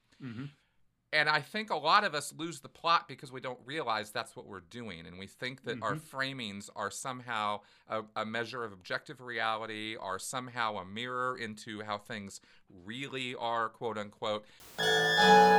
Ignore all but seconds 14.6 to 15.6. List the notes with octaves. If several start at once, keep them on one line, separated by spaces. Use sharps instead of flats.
A1 F#5 G#6 A6
F#2 D3 B3 G#5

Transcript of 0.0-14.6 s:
Mm-hmm. And I think a lot of us lose the plot because we don't realize that's what we're doing. And we think that mm-hmm. our framings are somehow a, a, measure of objective reality, are somehow a mirror into how things really are, quote unquote.